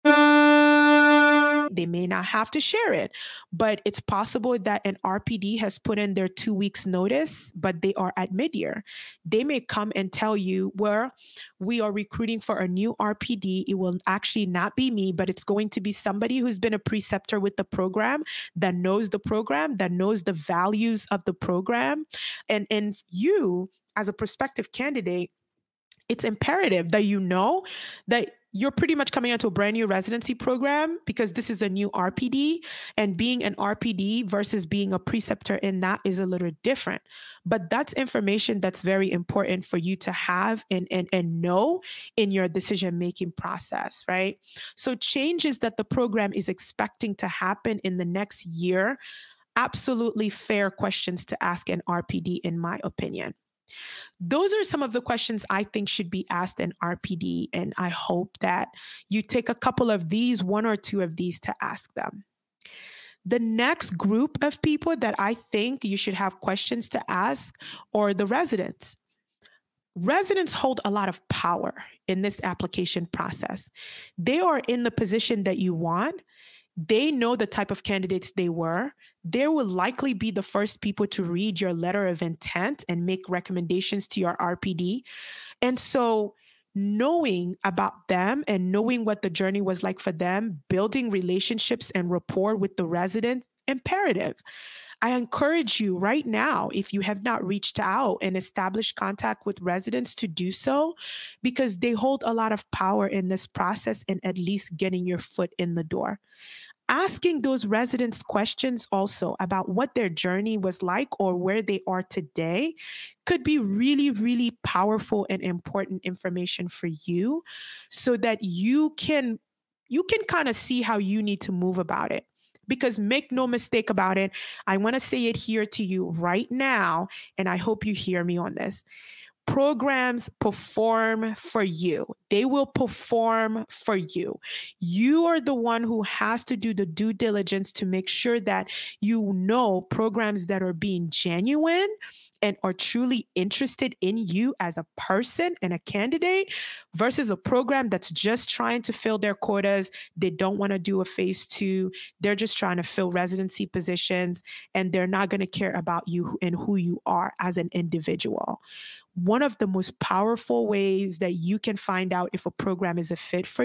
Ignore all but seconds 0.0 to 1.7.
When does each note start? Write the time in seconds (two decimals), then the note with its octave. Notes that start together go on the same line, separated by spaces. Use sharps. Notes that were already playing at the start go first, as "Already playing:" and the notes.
0.06 D4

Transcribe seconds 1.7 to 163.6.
they may not have to share it. But it's possible that an RPD has put in their two weeks notice, but they are at mid year. They may come and tell you, where we are recruiting for a new RPD. It will actually not be me, but it's going to be somebody who's been a preceptor with the program that knows the program, that knows the values of the program. And, and you, as a prospective candidate, it's imperative that you know that you're pretty much coming into a brand new residency program because this is a new RPD and being an RPD versus being a preceptor in that is a little different. But that's information that's very important for you to have and and, and know in your decision making process, right? So changes that the program is expecting to happen in the next year, absolutely fair questions to ask an RPD in my opinion. Those are some of the questions I think should be asked in RPD. And I hope that you take a couple of these, one or two of these to ask them. The next group of people that I think you should have questions to ask are the residents. Residents hold a lot of power in this application process. They are in the position that you want, they know the type of candidates they were. They will likely be the first people to read your letter of intent and make recommendations to your RPD. And so, knowing about them and knowing what the journey was like for them, building relationships and rapport with the residents, imperative. I encourage you right now, if you have not reached out and established contact with residents, to do so because they hold a lot of power in this process and at least getting your foot in the door asking those residents questions also about what their journey was like or where they are today could be really, really powerful and important information for you so that you can you can kind of see how you need to move about it. Because make no mistake about it, I want to say it here to you right now, and I hope you hear me on this programs perform for you. They will perform for you. You are the one who has to do the due diligence to make sure that you know programs that are being genuine and are truly interested in you as a person and a candidate versus a program that's just trying to fill their quotas. They don't want to do a phase two. They're just trying to fill residency positions and they're not going to care about you and who you are as an individual one of the most powerful ways that you can find out if a program is a fit for